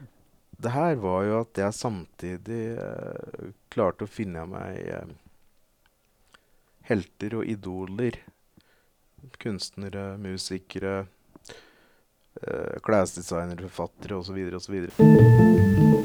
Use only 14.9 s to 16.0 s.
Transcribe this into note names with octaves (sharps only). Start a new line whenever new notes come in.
D#3 A3 A4
A#2 A4
F3 A3
G2
D#3 A3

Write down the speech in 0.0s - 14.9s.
det her var jo at jeg samtidig uh, klarte å finne meg uh, helter og idoler. Kunstnere, musikere, klesdesignere, forfattere osv. osv.